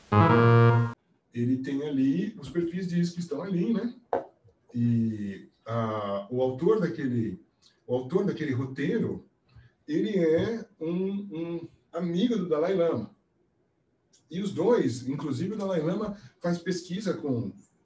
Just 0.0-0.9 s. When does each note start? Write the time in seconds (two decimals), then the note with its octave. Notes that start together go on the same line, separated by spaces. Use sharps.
0.12 G#2
0.21 E3
0.29 A#2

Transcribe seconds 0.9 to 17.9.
ele tem ali os perfis de que estão ali, né? E a, o autor daquele o autor daquele roteiro, ele é um, um amigo do Dalai Lama. E os dois, inclusive o Dalai Lama faz pesquisa com